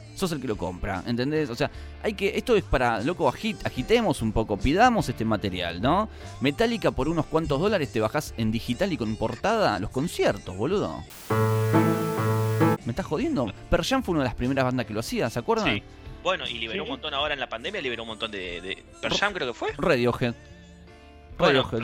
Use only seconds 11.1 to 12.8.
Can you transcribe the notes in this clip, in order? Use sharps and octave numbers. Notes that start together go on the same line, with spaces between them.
A2
E3 A3 E4 A4
A2
E3 A3